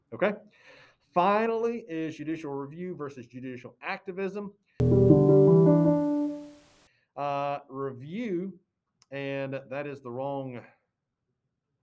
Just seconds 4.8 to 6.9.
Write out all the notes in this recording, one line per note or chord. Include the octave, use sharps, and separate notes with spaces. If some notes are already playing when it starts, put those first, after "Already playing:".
Already playing: E1
G3
D3
G3
E3
D4
D4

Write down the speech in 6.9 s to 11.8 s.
Uh, review, and that is the wrong.